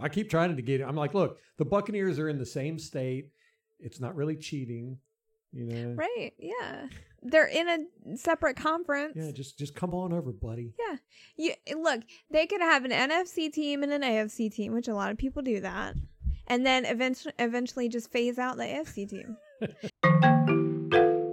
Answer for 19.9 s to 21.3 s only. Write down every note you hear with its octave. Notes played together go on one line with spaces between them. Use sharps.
D#3 F3 C5
D#3 A#3 C5 G5
E4 G4
F4 A4 B4 F5 F#5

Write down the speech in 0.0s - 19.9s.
I keep trying to get. it. I'm like, look, the Buccaneers are in the same state. It's not really cheating, you know. Right. Yeah. They're in a separate conference. Yeah, just just come on over, buddy. Yeah. You look, they could have an NFC team and an AFC team, which a lot of people do that. And then eventually eventually just phase out the AFC team.